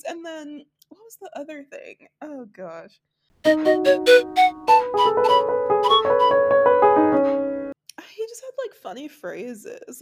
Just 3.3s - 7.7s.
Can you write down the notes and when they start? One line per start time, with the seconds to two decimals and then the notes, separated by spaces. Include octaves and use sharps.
3.45 D#4 D#5
3.65 F#4 D#5
3.85 F#4 C#5
4.07 B4
4.36 F#5
4.68 B4 A5
4.94 G#4 B5
5.05 A4
5.17 B4
5.24 A5
5.28 C#5 B5
5.49 B4
5.70 G#4
5.84 B5
5.89 A4 C#6
6.05 C#5
6.10 B4
6.20 B5
6.31 C#5
6.51 C#5
6.66 B4
6.82 G#4
6.96 D#4
7.12 C#4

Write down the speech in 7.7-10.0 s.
he just had like funny phrases.